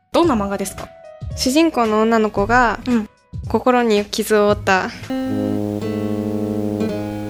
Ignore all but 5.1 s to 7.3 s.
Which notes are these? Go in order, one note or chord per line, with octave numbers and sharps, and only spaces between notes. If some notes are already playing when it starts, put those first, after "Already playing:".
Already playing: C4
G#2
G#2 A3
A3
G#2 G#3